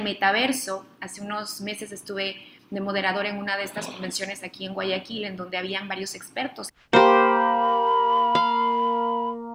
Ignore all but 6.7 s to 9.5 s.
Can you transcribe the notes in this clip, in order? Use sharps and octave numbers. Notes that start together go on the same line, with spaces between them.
A#3 G4 C5 B5
F5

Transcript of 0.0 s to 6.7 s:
metaverso. Hace unos meses estuve de moderador en una de estas convenciones aquí en Guayaquil, en donde habían varios expertos